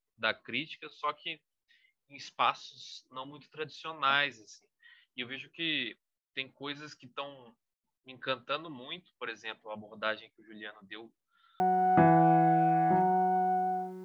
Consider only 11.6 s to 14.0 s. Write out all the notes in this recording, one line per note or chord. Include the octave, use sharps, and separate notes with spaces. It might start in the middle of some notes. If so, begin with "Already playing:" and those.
Already playing: F#3 F#5
E3
F#3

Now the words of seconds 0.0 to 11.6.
da crítica, só que em espaços não muito tradicionais, assim. E eu vejo que tem coisas que estão me encantando muito, por exemplo, a abordagem que o Juliano deu